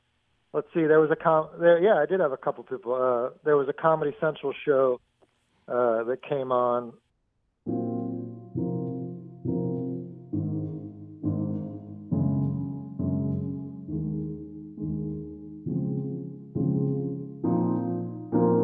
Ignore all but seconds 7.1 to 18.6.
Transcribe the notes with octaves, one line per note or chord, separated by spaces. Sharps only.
A#2 F#3 C4 F4
C3 F3 C4 F4 A#4
C3 F3 C4 F4 A#4
G#1 G#2 D#3
G#1 G#2 D#3
F#2 C#3 G#3
F#2 C#3 G#3
D#2 D#3 G#3
D#2 D#3 G#3
C#3 F3 G#3 C4
C#3 F3 G#3 C4
A#2 F3 C4 D#4 A#4
A#2 F3 C4 D#4 A#4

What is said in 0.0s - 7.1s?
let's see, there was a com. There, yeah, I did have a couple people. Uh, there was a Comedy Central show uh, that came on